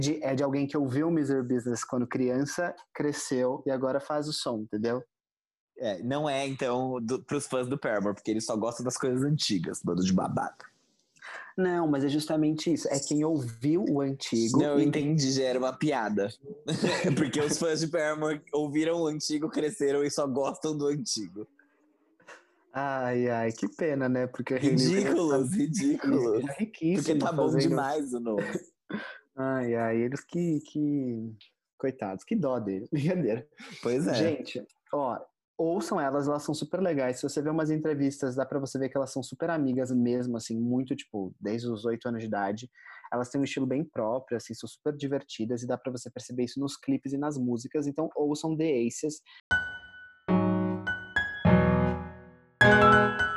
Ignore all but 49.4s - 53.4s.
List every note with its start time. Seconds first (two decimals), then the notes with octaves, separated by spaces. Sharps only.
49.51 F#6
50.28 G#2 F#3
50.87 F#6
51.16 G#6
51.45 E2 B2 F#3
52.61 B2 G#3 G#6
52.71 F#6
52.82 E6
52.92 F#6
53.19 F#6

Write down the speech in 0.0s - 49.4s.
de, é de alguém que ouviu o Misery Business quando criança, cresceu e agora faz o som, entendeu? É, não é, então, do, pros fãs do Paramore, porque eles só gostam das coisas antigas, bando de babado. Não, mas é justamente isso. É quem ouviu o antigo. Não, e- entendi, já era uma piada. porque os fãs de Paramore ouviram o antigo, cresceram e só gostam do antigo. Ai, ai, que pena, né? Porque Ridículos, ridículos. É riquíssimo Porque tá bom fazendo- demais o novo. Ai, ai, eles que, que... Coitados, que dó deles. Brincadeira. Pois é. Gente, ó, ouçam elas, elas são super legais. Se você vê umas entrevistas, dá pra você ver que elas são super amigas mesmo, assim, muito, tipo, desde os oito anos de idade. Elas têm um estilo bem próprio, assim, são super divertidas e dá pra você perceber isso nos clipes e nas músicas. Então, ouçam The Aces.